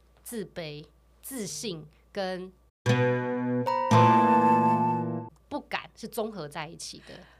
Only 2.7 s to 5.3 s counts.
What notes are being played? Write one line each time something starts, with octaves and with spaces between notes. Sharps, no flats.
B2 B3
C5 A#5 B5
A#2 E3 A3 A5 C6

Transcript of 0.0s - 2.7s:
自卑、自信跟